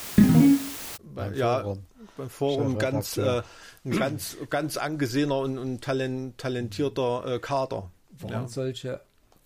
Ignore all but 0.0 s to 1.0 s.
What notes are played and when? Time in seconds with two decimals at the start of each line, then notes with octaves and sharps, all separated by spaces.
0.18 G#3
0.24 C4
0.29 D#3
0.35 A#3
0.40 C#4